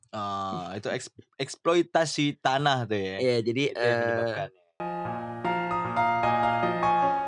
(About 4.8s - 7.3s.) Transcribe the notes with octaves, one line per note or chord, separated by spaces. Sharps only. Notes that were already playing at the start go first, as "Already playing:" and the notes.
Already playing: F3 D#5 G#5
A#2
F3 F5 A#5
A#5 D#6
A#2
F5 A#5
A#2 D#5 G#5
F5 A#5
F3 D#5
G#5 C#6
C#4